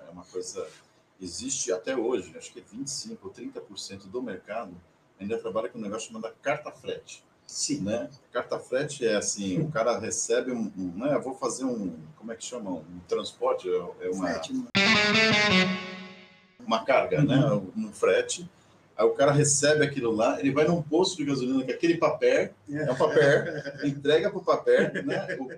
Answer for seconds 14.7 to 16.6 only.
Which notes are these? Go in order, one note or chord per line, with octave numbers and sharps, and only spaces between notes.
G3
A3
G#3
A3
G#3
F#3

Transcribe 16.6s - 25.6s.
uma carga, né? uhum. um frete, aí o cara recebe aquilo lá, ele vai num posto de gasolina com aquele papel, é, é um papel, entrega para o papel, né,